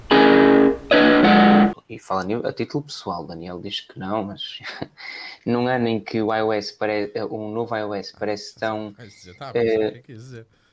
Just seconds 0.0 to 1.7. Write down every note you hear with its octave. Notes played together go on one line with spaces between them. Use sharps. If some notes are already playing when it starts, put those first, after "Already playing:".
C#4 G#4 A#4 G#5 B5
D4 B4 C#5 D#5
D3 G#3 F4 F#5